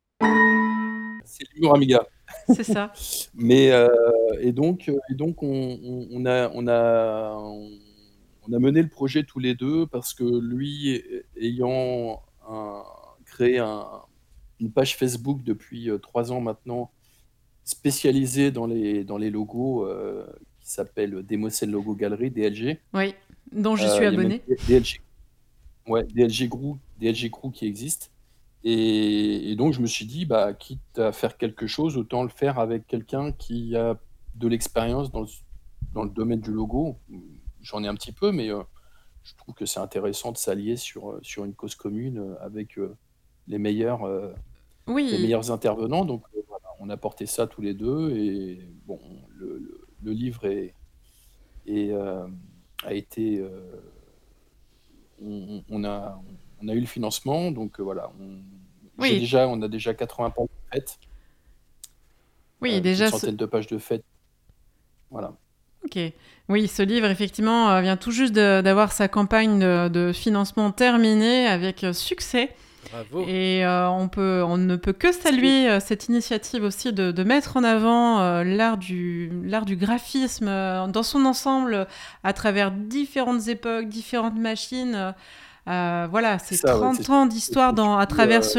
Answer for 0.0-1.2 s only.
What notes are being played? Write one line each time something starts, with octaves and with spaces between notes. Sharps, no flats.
A3 B5 A#6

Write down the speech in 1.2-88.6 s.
C'est l'humour Amiga. C'est ça. Mais euh, et donc, et donc on, on- on a, on, a, on a mené le projet tous les deux parce que lui, ayant un- créé un- une page Facebook depuis trois ans maintenant, spécialisée dans les, dans les logos, euh, qui s'appelle Demoscene Logo Gallery, DLG. Oui, dont je suis abonné. DLG, ouais, DLG Crew, DLG Crew qui existe. Et, et donc je me suis dit, bah, quitte à faire quelque chose, autant le faire avec quelqu'un qui a de l'expérience dans le, dans le domaine du logo. J'en ai un petit peu, mais euh, je trouve que c'est intéressant de s'allier sur, euh, sur une cause commune euh, avec euh, les, meilleurs, euh, les meilleurs intervenants. Donc voilà, on a porté ça tous les deux. Et bon, le, le- le livre est, est, a été. on, on a, on a eu le financement, donc euh, voilà. On, Oui. j'ai déjà, on a déjà 80 pages de fête. Oui, euh, déjà. Une ce- centaine de pages de fête. Voilà. Ok. Oui, ce livre, effectivement, euh, vient tout juste d'avoir sa campagne de, de financement terminée avec succès. Bravo. Et euh, on, peut, on ne peut que saluer euh, cette initiative aussi de, de mettre en avant euh, l'art du, l'art du graphisme euh, dans son ensemble à travers différentes époques, différentes machines. Euh, euh, voilà, c'est Ça, ouais, 30 c'est- ans d'histoire dans, à travers euh, ce